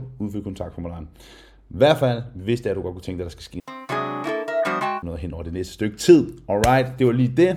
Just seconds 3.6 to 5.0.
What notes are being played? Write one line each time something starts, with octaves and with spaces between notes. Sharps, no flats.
C4
C3 F#3 G#3 D4 G#4
A#3 E4 F4 A4
A#4 E5
F3 G3 B3 D4 F#4 C5
G#3 F#4 G5 A5